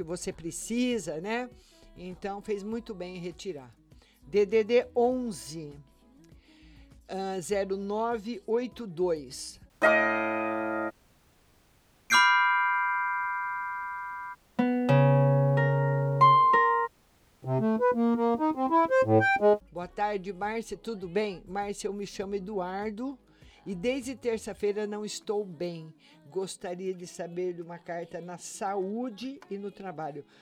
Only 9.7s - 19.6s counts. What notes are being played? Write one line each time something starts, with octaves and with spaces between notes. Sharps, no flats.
A2 D#5 F5 D6
B5 D6 F6 G6 C7 D7
B3
C#3
A#4
C6
A#4
C3
A3
B4
A#3
A#3
D#4
C4
E4
C5
A2
G5
G#3